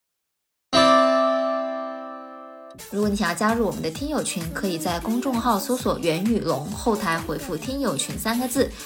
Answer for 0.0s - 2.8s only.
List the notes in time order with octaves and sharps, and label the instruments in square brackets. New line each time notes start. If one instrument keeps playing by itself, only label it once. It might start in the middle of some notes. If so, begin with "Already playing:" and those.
[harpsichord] C4 E4 D5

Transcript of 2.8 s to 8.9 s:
如果你想要加入我们的听友群，可以在公众号搜索“袁宇龙”，后台回复“听友群”三个字，